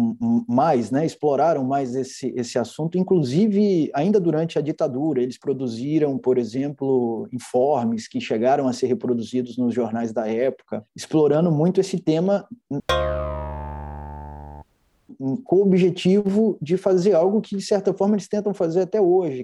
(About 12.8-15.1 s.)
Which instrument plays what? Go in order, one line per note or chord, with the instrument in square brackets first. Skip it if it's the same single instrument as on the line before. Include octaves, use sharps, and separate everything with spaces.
[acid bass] D2 [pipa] F4 D#5 [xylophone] C5 C#6